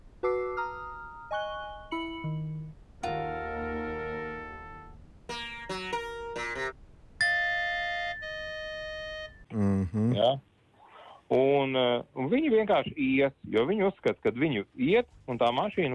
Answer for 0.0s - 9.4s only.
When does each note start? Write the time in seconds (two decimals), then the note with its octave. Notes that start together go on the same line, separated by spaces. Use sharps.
0.23 F#4 B4 A5 D6 E6 C7
0.57 A#5 D#6 F6
1.31 D#5 G#5 C#6 F#6 G7
1.91 E4 B5 C#7 F#7
2.24 D#3
3.03 D#2 F4 F#4 A4 A#4
5.29 A#3
5.69 F#3
5.93 A#4
6.36 A#2
6.55 C3
7.21 D#5 F5 A6
8.21 D#5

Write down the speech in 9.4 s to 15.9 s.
Mm -hmm. Ja? Un, uh, un viņi vienkārši iet, jo viņi uzskata, ka viņu iet, un tā mašīna